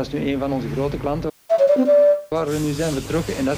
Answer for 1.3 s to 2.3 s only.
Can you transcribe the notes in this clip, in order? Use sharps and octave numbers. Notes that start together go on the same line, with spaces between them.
E5
C#5
D5
C4
D5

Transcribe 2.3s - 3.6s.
waar we nu zijn vertrokken. En dat